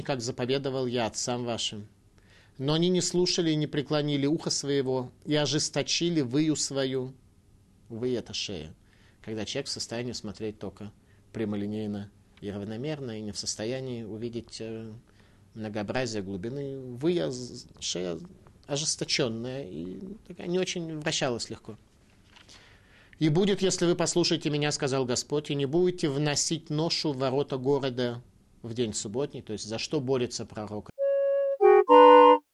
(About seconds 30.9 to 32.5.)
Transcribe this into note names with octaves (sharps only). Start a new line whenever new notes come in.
C#5
F#4 G#4 G5
D4 B4 A#5 C6